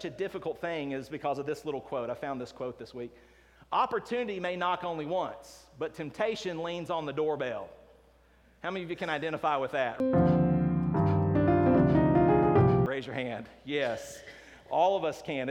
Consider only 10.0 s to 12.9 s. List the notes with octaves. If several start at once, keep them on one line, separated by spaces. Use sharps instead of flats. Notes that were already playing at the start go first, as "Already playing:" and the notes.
Already playing: C4
D#2 D3 F3
G2 D#3
D4
F4
C4
D2 C3 F3 D4
D#4
F4
G#4
G#4
C2 A#2 F3 G4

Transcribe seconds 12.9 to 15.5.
Raise your hand. Yes, all of us can.